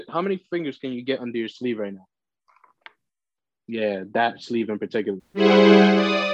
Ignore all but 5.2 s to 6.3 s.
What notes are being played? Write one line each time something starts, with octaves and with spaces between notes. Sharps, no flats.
G3 E4 G#4 C5 F#5
D5 D#6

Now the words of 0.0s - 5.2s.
How many fingers can you get under your sleeve right now? Yeah, that sleeve in particular.